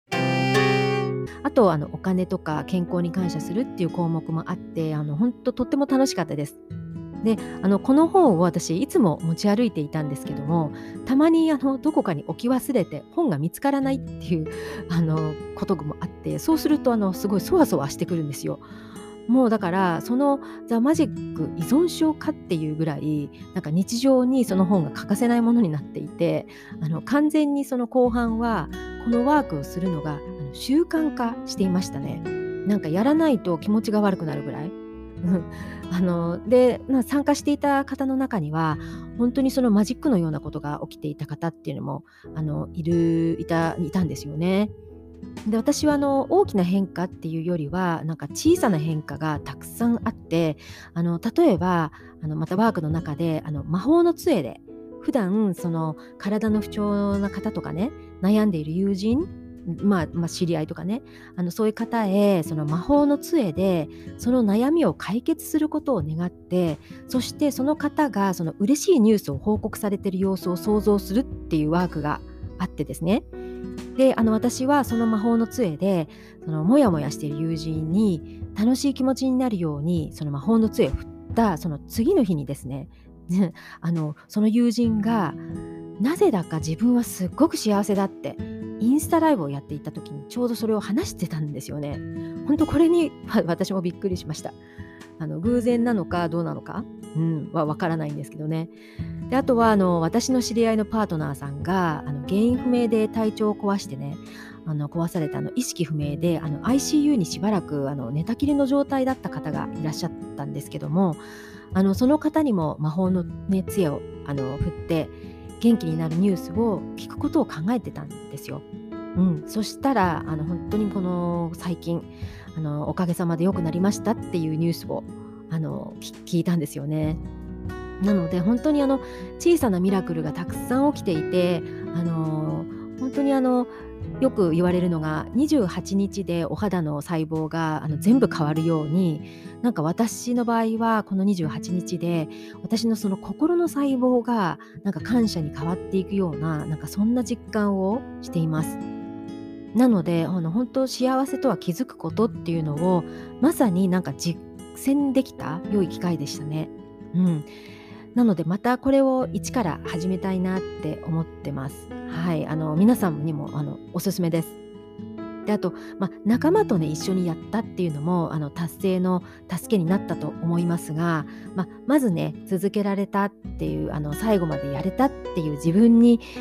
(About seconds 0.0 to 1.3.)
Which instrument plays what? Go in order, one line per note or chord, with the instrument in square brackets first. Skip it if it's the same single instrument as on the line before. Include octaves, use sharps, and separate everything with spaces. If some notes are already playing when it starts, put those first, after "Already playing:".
[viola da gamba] C3 G3 [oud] E3 F3 [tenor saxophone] G4
[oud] F#4 G#4 D5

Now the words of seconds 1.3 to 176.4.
あとあのお金とか健康に感謝するっていう項目もあってあの本当とっても楽しかったです。であのこの本を私いつも持ち歩いていたんですけどもたまにあのどこかに置き忘れて本が見つからないっていうあのこともあってそうするとあのすごいそわそわしてくるんですよ。もうだからそのザ・マジック依存症かっていうぐらいなんか日常にその本が欠かせないものになっていてあの完全にその後半はこのワークをするのが習慣化していましたね。なんかやらないと気持ちが悪くなるぐらい。あので、まあ、参加していた方の中には本当にそのマジックのようなことが起きていた方っていうのもあのいるいたいたんですよね。で私はあの大きな変化っていうよりはなんか小さな変化がたくさんあってあの例えばあのまたワークの中であの魔法の杖で普段その体の不調な方とかね悩んでいる友人まあ、まあ、知り合いとかね。あのそういう方へその魔法の杖でその悩みを解決することを願ってそしてその方がその嬉しいニュースを報告されている様子を想像するっていうワークがあってですね。であの私はその魔法の杖でそのモヤモヤしている友人に楽しい気持ちになるようにその魔法の杖を振ったその次の日にですねあのその友人がなぜだか自分はすっごく幸せだってインスタライブをやっていた時にちょうどそれを話してたんですよね。本当これに私もびっくりしました。あの偶然なのかどうなのか、うん、はわからないんですけどね。であとはあの私の知り合いのパートナーさんがあの原因不明で体調を壊してね あの壊されたあの意識不明であの ICU にしばらくあの寝たきりの状態だった方がいらっしゃったんですけども あのその方にも魔法の、ね、杖をあの振って元気になるニュースを聞くことを考えてたんですよ。うん、そしたらあの本当にこの最近あのおかげさまで良くなりましたっていうニュースをあの聞いたんですよね。なので本当にあの小さなミラクルがたくさん起きていてあの本当にあの よく言われるのが28日でお肌の細胞があの全部変わるように なんか私の場合はこの28日で 私のその心の細胞がなんか感謝に変わっていくようななんかそんな実感をしています。なのであの本当幸せとは気づくことっていうのをまさになんか実践できた良い機会でしたね。うん、なのでまたこれを一から始めたいなって思ってます。はい、あの皆さんにもあのおすすめです。であと、まあ、仲間とね一緒にやったっていうのもあの達成の助けになったと思いますが、まあ、まずね続けられたっていうあの最後までやれたっていう自分に